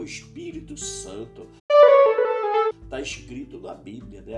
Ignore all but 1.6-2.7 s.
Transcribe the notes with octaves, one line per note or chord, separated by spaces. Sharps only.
D5
B4
C#5
A4
B4
A4
G#4
A4